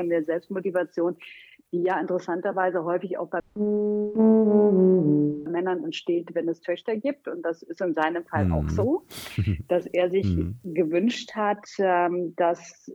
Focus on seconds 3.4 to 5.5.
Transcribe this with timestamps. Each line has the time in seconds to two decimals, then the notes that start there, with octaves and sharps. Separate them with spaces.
3.56 G#3
4.15 A3
4.44 G#3
4.73 F#3
5.02 D3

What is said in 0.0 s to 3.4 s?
von der Selbstmotivation, die ja interessanterweise häufig auch bei